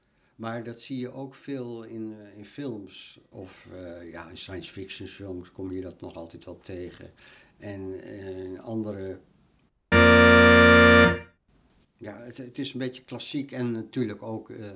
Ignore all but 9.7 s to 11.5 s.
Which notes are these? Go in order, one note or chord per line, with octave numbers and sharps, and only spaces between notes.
F2 A#3 D5